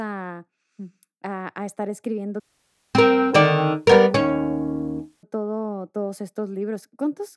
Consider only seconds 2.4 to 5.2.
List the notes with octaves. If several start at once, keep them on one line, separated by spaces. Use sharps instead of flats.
C4 A#4
D3 D#3 D5
G3 B3 A#4
D#2 C#4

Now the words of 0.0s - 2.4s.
a, mm. a, a, estar escribiendo